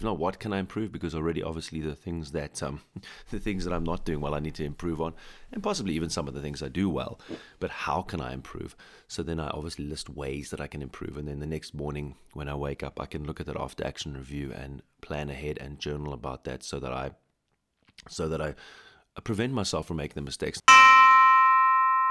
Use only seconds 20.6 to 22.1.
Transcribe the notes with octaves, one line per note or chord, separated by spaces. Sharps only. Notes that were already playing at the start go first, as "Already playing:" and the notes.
C6 E6 A#6 D7 E7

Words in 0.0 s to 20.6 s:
Not what can I improve, because already obviously the things that um, the things that I'm not doing well, I need to improve on, and possibly even some of the things I do well. But how can I improve? So then I obviously list ways that I can improve, and then the next morning when I wake up, I can look at that after action review and plan ahead and journal about that so that I so that I prevent myself from making the mistakes.